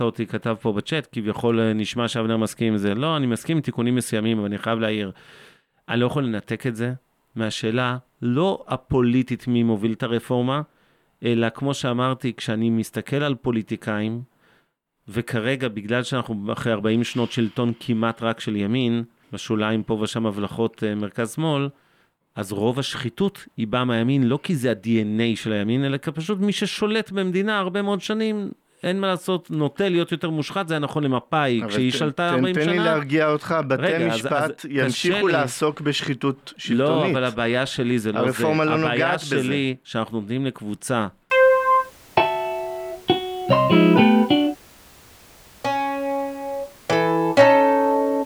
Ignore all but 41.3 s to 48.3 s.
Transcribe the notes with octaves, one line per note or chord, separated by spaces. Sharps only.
C5
F#4 E5 A5
F#4
C2 C#5 D#5 C6
F3 G#3 D#4 E4
A3 B3 G4 A4 B4
D4 F#4
C#4
E3 A4
C#4 D#4 A4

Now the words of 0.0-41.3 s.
אותי, כתב פה בצ'אט, כביכול אה, נשמע שאבנר מסכים עם זה. לא, אני מסכים עם תיקונים מסוימים, אבל אני חייב להעיר. אני לא יכול לנתק את זה מהשאלה לא הפוליטית מי מוביל את הרפורמה, אלא כמו שאמרתי, כשאני מסתכל על פוליטיקאים, וכרגע, בגלל שאנחנו אחרי 40 שנות שלטון כמעט רק של ימין, בשוליים פה ושם הבלחות אה, מרכז-שמאל, אז רוב השחיתות היא באה מהימין, לא כי זה ה-DNA של הימין, אלא כי פשוט מי ששולט במדינה הרבה מאוד שנים, אין מה לעשות, נוטה להיות יותר מושחת, זה היה נכון למפא"י, כשהיא שלטה תן- 40 תן לי שנה. להרגיע אותך, בתי רגע, אז- משפט אז ימשיכו קשה לי. לעסוק בשחיתות לא, שלטונית. אבל הבעיה שלי זה לא זה. הרפורמה לא הבעיה נוגעת בזה. שלי, שאנחנו נותנים לקבוצה